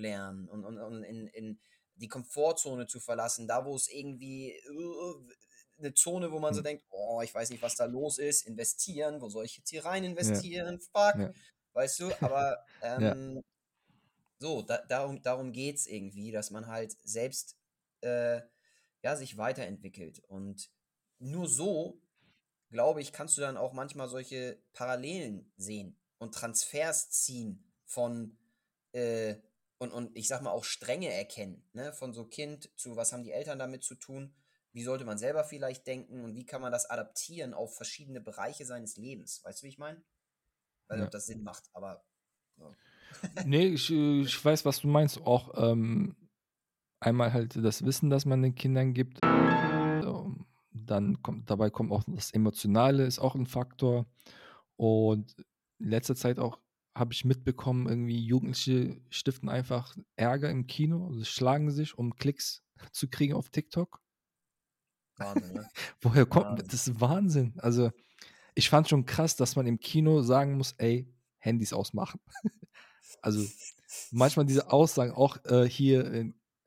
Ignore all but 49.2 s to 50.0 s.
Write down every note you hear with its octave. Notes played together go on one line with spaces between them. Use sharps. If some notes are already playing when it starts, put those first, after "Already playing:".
F2 C3 E3 A#3 G4 E6
A5 G#6
D#3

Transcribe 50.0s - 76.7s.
Ähm, dann kommt, dabei kommt auch das Emotionale, ist auch ein Faktor. Und in letzter Zeit auch habe ich mitbekommen, irgendwie Jugendliche stiften einfach Ärger im Kino, also schlagen sich, um Klicks zu kriegen auf TikTok. Wahnsinn, ne? Woher kommt Wahnsinn. das? ist Wahnsinn. Also, ich fand schon krass, dass man im Kino sagen muss, ey, Handys ausmachen. also, manchmal diese Aussagen, auch äh, hier, äh,